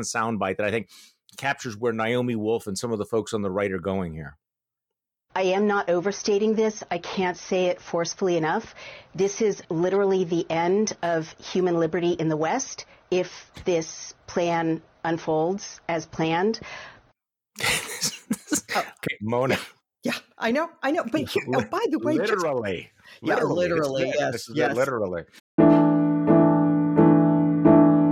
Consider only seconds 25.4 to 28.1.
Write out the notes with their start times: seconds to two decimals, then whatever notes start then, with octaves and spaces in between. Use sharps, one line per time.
25.58 E3 A3 D4
26.27 E3 A3 D4
26.96 E3 A3 D4
27.65 E3 A3 D4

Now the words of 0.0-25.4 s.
soundbite that I think captures where Naomi Wolf and some of the folks on the right are going here. I am not overstating this. I can't say it forcefully enough. This is literally the end of human liberty in the West if this plan unfolds as planned. okay, Mona. Yeah, I know, I know. But here, oh, by the way, literally, yeah, literally, yes, yes, literally.